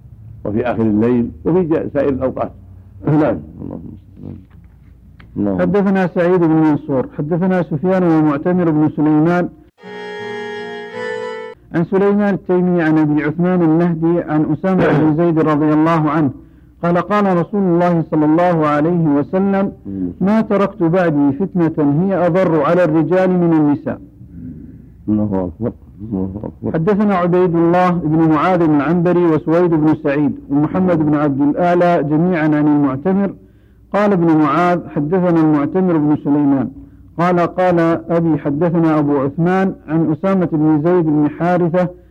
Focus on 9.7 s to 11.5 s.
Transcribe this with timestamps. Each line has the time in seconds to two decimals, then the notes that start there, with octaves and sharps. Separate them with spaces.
9.83 B2 F#3 G#4 A#4
10.20 A#2 G3
10.57 A#2 F3
10.93 A#2 G3 A4 B4